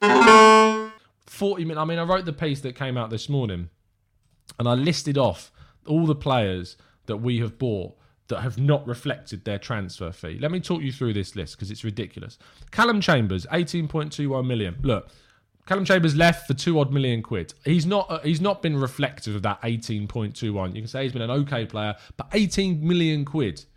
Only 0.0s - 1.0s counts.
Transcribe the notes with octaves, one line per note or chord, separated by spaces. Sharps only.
G#3
B2
C3
A#3
A3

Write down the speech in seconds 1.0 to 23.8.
40 minutes. I mean, I wrote the piece that came out this morning and I listed off all the players that we have bought that have not reflected their transfer fee. Let me talk you through this list because it's ridiculous. Callum Chambers, 18.21 million. Look, Callum Chambers left for two odd million quid. He's not uh, he's not been reflective of that 18.21. You can say he's been an okay player, but 18 million quid.